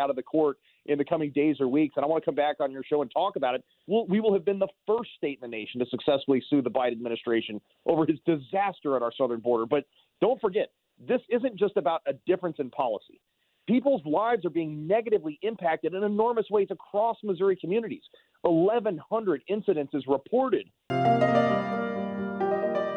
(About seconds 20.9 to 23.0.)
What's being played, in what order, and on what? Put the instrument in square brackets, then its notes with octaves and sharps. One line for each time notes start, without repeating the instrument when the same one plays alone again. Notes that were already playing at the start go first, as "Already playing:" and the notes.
Already playing: [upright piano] C3 F3 F5
A#3 F5
D#5
A#3
D5
G3
A#3
G3
G3
F3 G4
D#5
A#3 D#5
D5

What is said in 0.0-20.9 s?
out of the court in the coming days or weeks. And I want to come back on your show and talk about it. We'll, we will have been the first state in the nation to successfully sue the Biden administration over his disaster at our southern border. But don't forget, this isn't just about a difference in policy. People's lives are being negatively impacted in enormous ways across Missouri communities. 1,100 incidences reported